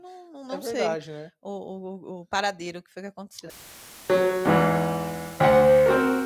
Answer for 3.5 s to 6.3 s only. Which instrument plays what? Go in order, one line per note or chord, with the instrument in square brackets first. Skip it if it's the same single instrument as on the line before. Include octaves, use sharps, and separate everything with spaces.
[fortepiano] F#3
E2 G#2 E3
[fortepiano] D2 F#5 [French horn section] C5
[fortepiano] C4 F#4 A#4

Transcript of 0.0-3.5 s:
eu não, não, não é sei verdade, né? o, o, o paradeiro que foi que aconteceu.